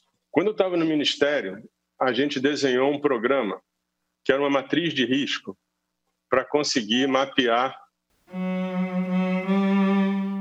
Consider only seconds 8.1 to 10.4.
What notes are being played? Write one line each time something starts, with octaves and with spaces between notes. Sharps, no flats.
F#3
F#3
G3